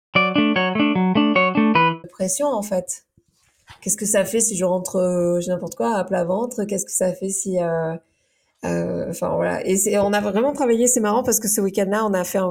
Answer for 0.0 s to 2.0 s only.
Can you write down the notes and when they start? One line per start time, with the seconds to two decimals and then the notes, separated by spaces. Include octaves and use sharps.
0.15 F#3 D5
0.36 A3 D4
0.56 F#3 C#5
0.75 A3 D4
0.95 F#3
1.15 A3 D4
1.35 F#3 C#5
1.55 A3 D4
1.75 E3 B4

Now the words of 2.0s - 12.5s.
pression, en fait. Qu'est-ce que ça fait si je rentre, euh, j'ai n'importe quoi, à plat ventre? Qu'est-ce que ça fait si, euh, euh, enfin voilà. Et on a vraiment travaillé, c'est marrant parce que ce week-end-là, on a fait un,